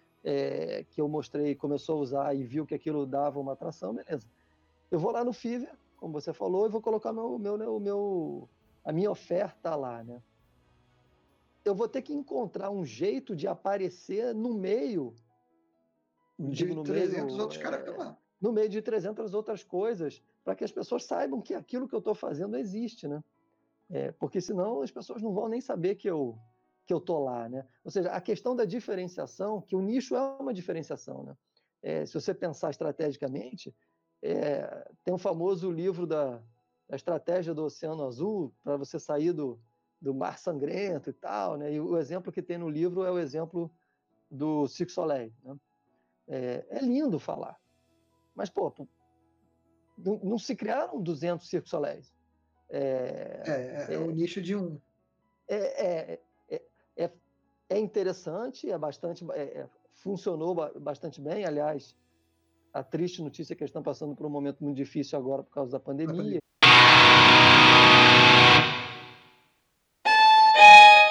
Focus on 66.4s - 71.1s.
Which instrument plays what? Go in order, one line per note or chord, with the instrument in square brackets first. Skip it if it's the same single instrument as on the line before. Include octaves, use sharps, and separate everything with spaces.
[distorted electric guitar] B2 D#3
[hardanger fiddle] A5
D#5 G#5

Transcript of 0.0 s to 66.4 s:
é, que eu mostrei começou a usar e viu que aquilo dava uma atração, beleza. Eu vou lá no Fiverr, como você falou, e vou colocar meu, meu, meu, a minha oferta lá, né? eu vou ter que encontrar um jeito de aparecer no meio. De no 300 meio, outros caras é, No meio de 300 outras coisas, para que as pessoas saibam que aquilo que eu estou fazendo existe, né? É, porque senão as pessoas não vão nem saber que eu que eu tô lá, né? Ou seja, a questão da diferenciação, que o nicho é uma diferenciação, né? É, se você pensar estrategicamente, é, tem um famoso livro da, da estratégia do Oceano Azul para você sair do, do mar sangrento e tal, né? E o exemplo que tem no livro é o exemplo do Cirque Soleil, né? É, é lindo falar, mas pô, não, não, se criaram 200 Cirque Soleils. É, é, é, é o nicho de um. É, é, é, é, é interessante, é bastante, é, funcionou bastante bem. Aliás, a triste notícia é que eles estão passando por um momento muito difícil agora por causa da pandemia, pandemia.